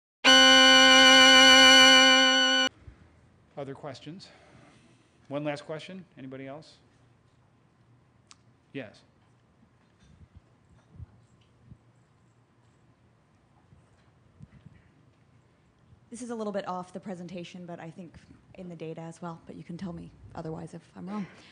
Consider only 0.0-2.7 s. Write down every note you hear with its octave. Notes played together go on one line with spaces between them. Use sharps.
C4 F#6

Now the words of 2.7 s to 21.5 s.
Other questions? One last question. Anybody else? Yes. This is a little bit off the presentation, but I think in the data as well, but you can tell me otherwise if I'm wrong.